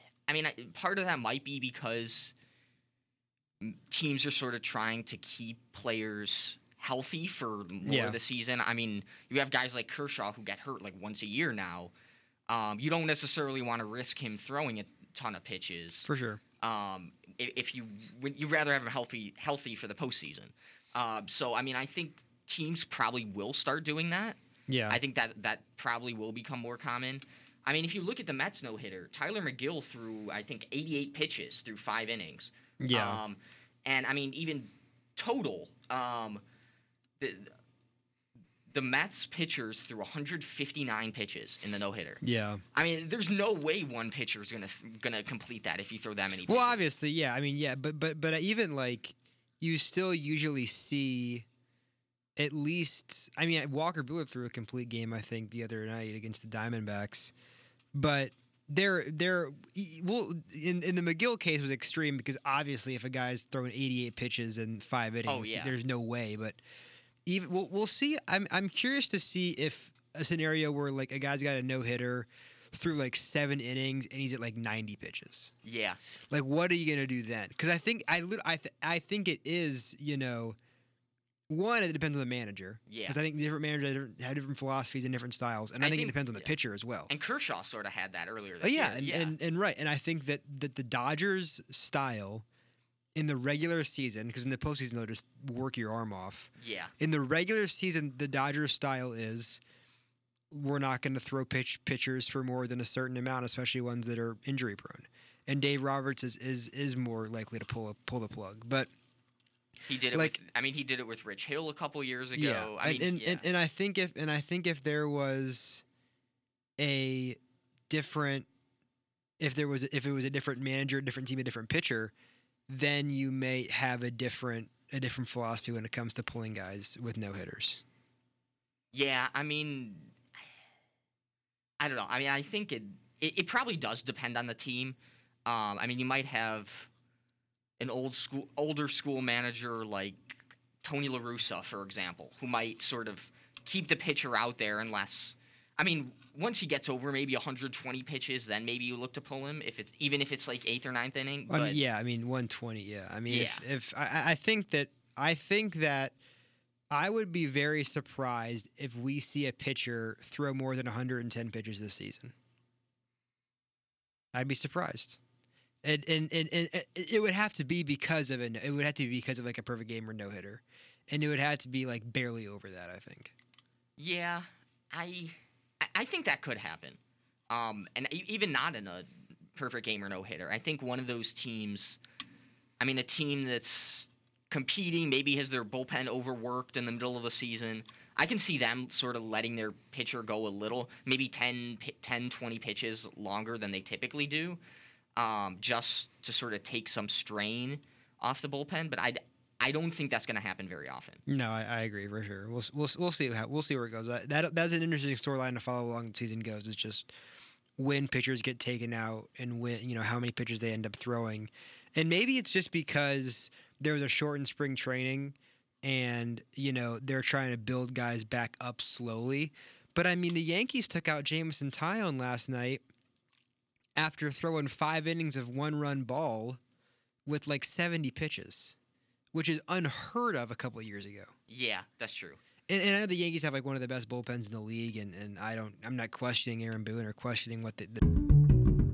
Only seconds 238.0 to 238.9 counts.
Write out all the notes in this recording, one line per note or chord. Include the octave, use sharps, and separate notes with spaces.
E2
D4
D3
B1
E1 D2
F1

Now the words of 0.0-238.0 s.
I mean, part of that might be because teams are sort of trying to keep players healthy for more Yeah. of the season. I mean, you have guys like Kershaw who get hurt like once a year now. Um, you don't necessarily want to risk him throwing a ton of pitches. For sure. um, if you when you rather have him healthy healthy for the postseason. Um, so I mean, I think teams probably will start doing that. Yeah. I think that that probably will become more common. I mean, if you look at the Mets no hitter, Tylor Megill threw I think 88 pitches through five innings. Yeah. Um, and I mean, even total, um, the the Mets pitchers threw 159 pitches in the no hitter. yeah. I mean, there's no way one pitcher is gonna gonna complete that if you throw that many. Well, obviously, yeah. I mean, yeah, but but but even like you still usually see at least. I mean, Walker Buehler threw a complete game, I think, the other night against the Diamondbacks, but. There, there. Well, in in the Megill case was extreme because obviously, if a guy's throwing 88 pitches in five oh, innings, yeah. there's no way. But even we'll, we'll see. I'm I'm curious to see if a scenario where like a guy's got a no hitter through like seven innings and he's at like 90 pitches. yeah, Like, what are you gonna do then? Because I think I I th- I think it is you know, one it depends on the manager. Yeah. Because I think different managers have different, have different philosophies and different styles, and I, I think, it depends on the yeah. pitcher as well. and Kershaw sort of had that earlier. Oh yeah, and, yeah, and and right, and I think that that the Dodgers style in the regular season, because in the postseason they'll just work your arm off. yeah, In the regular season, the Dodgers style is we're not going to throw pitch pitchers for more than a certain amount, especially ones that are injury prone. And Dave Roberts is is is more likely to pull a, pull the plug, but. He did it Like- with. I mean, he did it with Rich Hill a couple years ago. Yeah, I and, mean, and, yeah. and, and I think if and I think if there was a different, if there was if it was a different manager, different team, a different pitcher, then you may have a different a different philosophy when it comes to pulling guys with no hitters. Yeah, I mean, I don't know. I mean, I think it it, it probably does depend on the team. Um, I mean, you might have an old school, older school manager like Tony La Russa, for example, who might sort of keep the pitcher out there unless. I mean, once he gets over maybe 120 pitches, then maybe you look to pull him if it's even if it's like eighth or ninth inning. Um, I mean, yeah, I mean 120. Yeah, I mean if if I, I think that I think that I would be very surprised if we see a pitcher throw more than 110 pitches this season. I'd be surprised. And, and, and, and it- would have to be because of an it would have to be because of like a perfect game or no hitter, and it would have to be like barely over that. I think. Yeah, I I- think that could happen. Um, and even not in a perfect game or no hitter. I think one of those teams. I mean, a team that's competing maybe has their bullpen overworked in the middle of the season. I can see them sort of letting their pitcher go a little, maybe 10, 10 20 pitches longer than they typically do, um, just to sort of take some strain off the bullpen. But I, I don't think that's going to happen very often. No, I, I agree for sure. We'll we'll we'll see how we'll see where it goes. That, that that's an interesting storyline to follow along the season goes. It's just when pitchers get taken out and when you know how many pitchers they end up throwing, and maybe it's just because there was a shortened spring training, and you know they're trying to build guys back up slowly. But I mean, the Yankees took out Jameson Taillon last night after throwing five innings of one run ball with like seventy pitches, which is unheard of a couple of years ago. Yeah, that's true. And, and I know the Yankees have like one of the best bullpens in the league, and, and I don't, I'm not questioning Aaron Boone or questioning what the, the